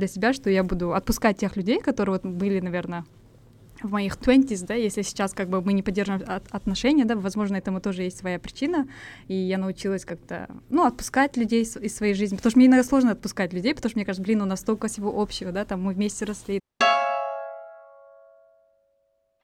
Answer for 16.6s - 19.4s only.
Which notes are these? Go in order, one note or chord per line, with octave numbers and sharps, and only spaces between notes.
C#5 E5 F5 G#5